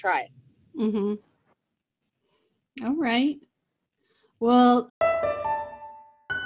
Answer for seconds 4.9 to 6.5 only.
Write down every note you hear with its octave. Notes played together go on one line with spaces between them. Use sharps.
E5
D5
A5
F#6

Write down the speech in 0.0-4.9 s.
try. Mhm. All right. Well,